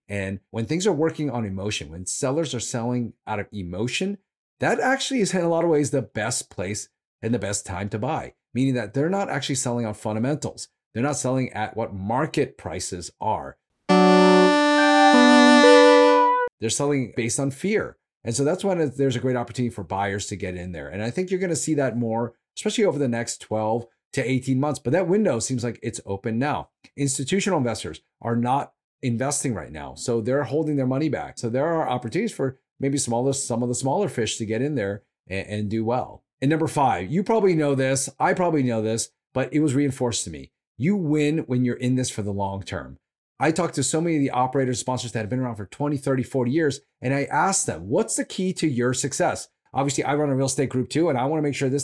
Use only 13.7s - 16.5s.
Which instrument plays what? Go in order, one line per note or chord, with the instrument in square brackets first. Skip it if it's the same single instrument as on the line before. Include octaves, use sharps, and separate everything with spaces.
[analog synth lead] F#3 [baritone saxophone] D4
[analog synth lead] G5
B3
B4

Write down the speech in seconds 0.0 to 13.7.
And when things are working on emotion, when sellers are selling out of emotion, that actually is in a lot of ways the best place and the best time to buy, meaning that they're not actually selling on fundamentals. They're not selling at what market prices are.